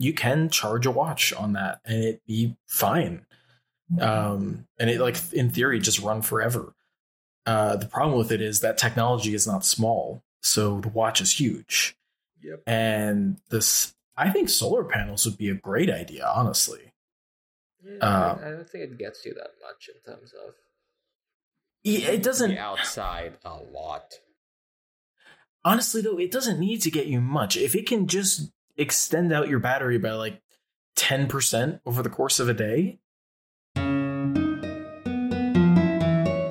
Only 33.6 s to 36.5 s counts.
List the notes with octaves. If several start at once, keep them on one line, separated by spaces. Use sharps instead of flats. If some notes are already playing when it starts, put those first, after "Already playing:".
C#3
D#4
D#5
B3
B3
F3
E4
E3
C#5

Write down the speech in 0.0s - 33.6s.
you can charge a watch on that and it be fine. Um, and it like in theory just run forever. Uh, the problem with it is that technology is not small, so the watch is huge. Yep. And this, I think solar panels would be a great idea, honestly. Um, I don't think it gets you that much in terms of It doesn't outside a lot. honestly though it doesn't need to get you much if it can just extend out your battery by like 10% over the course of a day